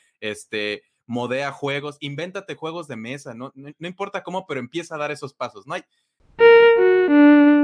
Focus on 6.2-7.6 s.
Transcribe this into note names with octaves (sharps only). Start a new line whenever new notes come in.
A#4
F#4
D4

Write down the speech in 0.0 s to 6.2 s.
Este, modea juegos, invéntate juegos de mesa, ¿no? No, importa cómo, pero empieza a dar esos pasos. No hay,